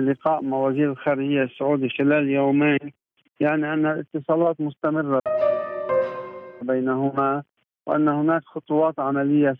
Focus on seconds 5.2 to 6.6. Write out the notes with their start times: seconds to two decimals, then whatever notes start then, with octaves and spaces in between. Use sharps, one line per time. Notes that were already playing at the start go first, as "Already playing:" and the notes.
5.26 D#5
5.41 D5
5.89 C5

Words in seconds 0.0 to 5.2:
اللقاء مع وزير الخارجية السعودي خلال يومين يعني أن الاتصالات مستمرة